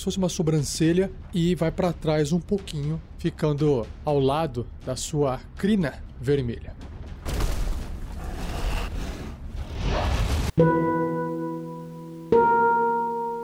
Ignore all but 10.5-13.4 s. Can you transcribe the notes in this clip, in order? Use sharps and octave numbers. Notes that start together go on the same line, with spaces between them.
E3 B4
A#4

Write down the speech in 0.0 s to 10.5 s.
se fosse uma sobrancelha e vai para trás um pouquinho, ficando ao lado da sua crina vermelha.